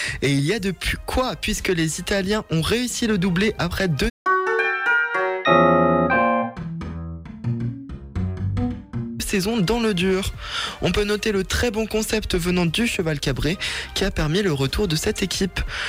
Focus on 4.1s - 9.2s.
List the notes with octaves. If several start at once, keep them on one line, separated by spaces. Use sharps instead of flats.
F#4
A4
G5
A#4
F#3
E2 F3 C#4 E5 D#6 A#6
A#2 F4 C5 G5
E3
E2
A3
A#2
C#4
C#2
F#2
G1
B3
D4
A#2